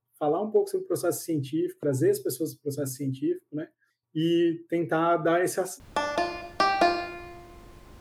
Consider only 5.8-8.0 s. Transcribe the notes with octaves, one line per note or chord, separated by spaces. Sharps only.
D4
F4
G4
F4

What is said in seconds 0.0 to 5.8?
falar um pouco sobre o processo científico, trazer as pessoas para o processo científico, né, e tentar dar esse,